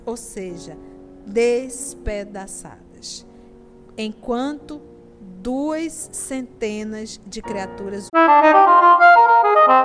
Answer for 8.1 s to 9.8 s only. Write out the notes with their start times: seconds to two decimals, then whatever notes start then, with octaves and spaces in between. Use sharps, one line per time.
8.14 E4
8.28 D4
8.41 D#4
8.54 G4
8.66 F4
8.81 F4
9.00 F5
9.16 A#4
9.28 A#4
9.43 G#4
9.55 D#5
9.68 C4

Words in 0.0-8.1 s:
ou seja, despedaçadas, enquanto duas centenas de criaturas